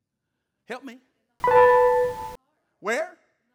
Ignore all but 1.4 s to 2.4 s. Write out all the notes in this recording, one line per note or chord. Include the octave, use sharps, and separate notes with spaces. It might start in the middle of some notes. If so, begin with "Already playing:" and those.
B4 A5 B5